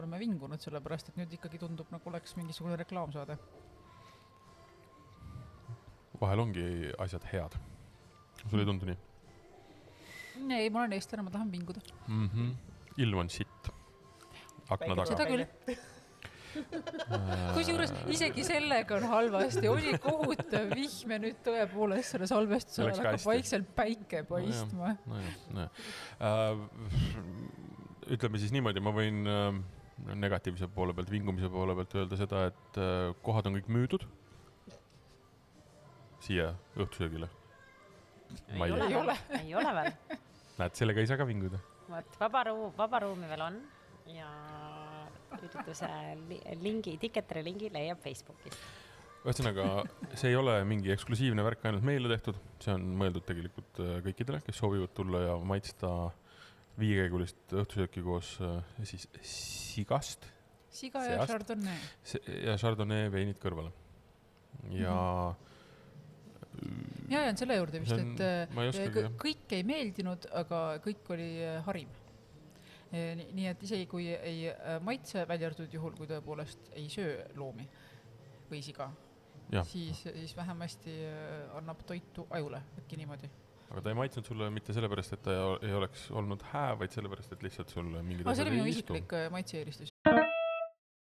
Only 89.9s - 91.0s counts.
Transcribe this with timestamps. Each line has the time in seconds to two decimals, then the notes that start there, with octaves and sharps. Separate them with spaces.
90.06 D#4
90.11 A#3
90.17 D#4
90.22 E5